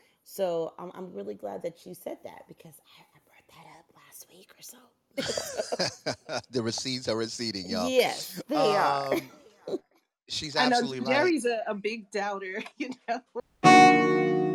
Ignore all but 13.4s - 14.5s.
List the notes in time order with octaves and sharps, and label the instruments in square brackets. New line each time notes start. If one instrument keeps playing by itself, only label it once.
[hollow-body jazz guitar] D#3 F#3 A#3 D4 F4 [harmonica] F#4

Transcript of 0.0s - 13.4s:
So I'm, I'm really glad that you said that because I, I brought that up last week or so. the receipts are receding, y'all. Yes, they are. Um, she's I know absolutely right. Jerry's a, a big doubter, you know,